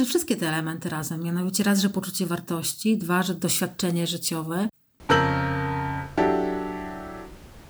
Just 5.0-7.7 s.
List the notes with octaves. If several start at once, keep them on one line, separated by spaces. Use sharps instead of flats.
F2 C#3 A#4 E6 G6 F#7
F#3 D4 E4 G4 A4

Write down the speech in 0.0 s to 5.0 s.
że wszystkie te elementy razem. Mianowicie raz, że poczucie wartości, dwa, że doświadczenie życiowe.